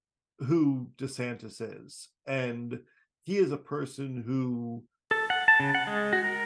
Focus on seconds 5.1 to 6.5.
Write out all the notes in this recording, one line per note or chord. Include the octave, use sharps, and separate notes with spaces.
A4
F#5
A5
C#3
F#5
G#3
F#4
A#4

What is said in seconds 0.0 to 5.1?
who DeSantis is, and he is a person who